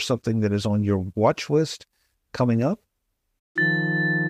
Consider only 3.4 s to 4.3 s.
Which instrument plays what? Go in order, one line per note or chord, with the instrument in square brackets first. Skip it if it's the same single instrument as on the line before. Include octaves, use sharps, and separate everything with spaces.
[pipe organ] D#3 F3 [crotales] A6